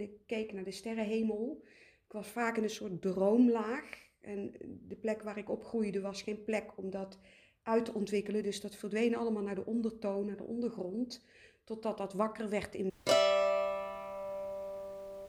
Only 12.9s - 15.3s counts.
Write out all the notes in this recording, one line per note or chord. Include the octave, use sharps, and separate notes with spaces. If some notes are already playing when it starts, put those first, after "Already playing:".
G3 D5 E5